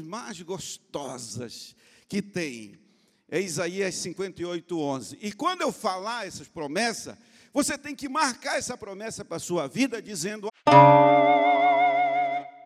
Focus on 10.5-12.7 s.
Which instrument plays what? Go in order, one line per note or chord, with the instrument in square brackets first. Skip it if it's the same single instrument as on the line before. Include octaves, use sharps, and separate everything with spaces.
[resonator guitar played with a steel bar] C#3 D4 [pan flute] F5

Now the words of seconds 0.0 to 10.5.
mais gostosas que tem. É Isaías 58, 11. E quando eu falar essas promessas, você tem que marcar essa promessa para a sua vida dizendo